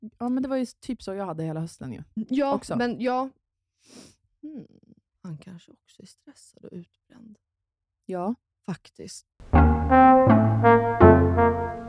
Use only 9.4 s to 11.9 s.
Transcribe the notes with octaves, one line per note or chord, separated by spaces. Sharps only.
D#2 D#3 A#3 C#4
C4
A2 A3 C#4
A#3
F2 C#3 F#3 A3 C4 F4
A#3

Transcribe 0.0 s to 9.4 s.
Ja, men det var ju typ så jag hade hela hösten ju. Ja, Också. men ja. Hmm, han kanske också är stressad och utbränd. Ja. Faktiskt.